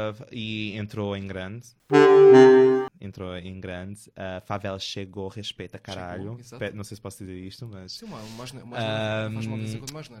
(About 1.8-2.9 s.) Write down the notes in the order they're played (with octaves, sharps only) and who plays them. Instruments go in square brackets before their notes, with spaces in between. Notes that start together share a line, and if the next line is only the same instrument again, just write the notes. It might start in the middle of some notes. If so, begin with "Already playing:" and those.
[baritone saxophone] D3 [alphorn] G4
[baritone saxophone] C3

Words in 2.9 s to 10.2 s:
Entrou em grande. A favela chegou, respeita caralho. Chegou, não sei se posso dizer isto, mas. Sim, uma, mais, mais, mais, faz mais não é?